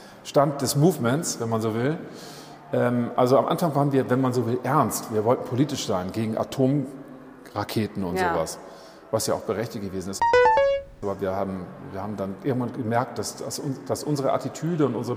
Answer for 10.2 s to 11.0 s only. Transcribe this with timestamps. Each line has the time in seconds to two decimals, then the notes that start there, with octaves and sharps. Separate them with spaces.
10.22 A#5
10.33 B4
10.45 A5
10.57 C#5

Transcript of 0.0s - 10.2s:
Stand des Movements, wenn man so will. Ähm, also am Anfang waren wir, wenn man so will, ernst. Wir wollten politisch sein gegen Atomraketen und ja. sowas was ja auch berechtigt gewesen ist.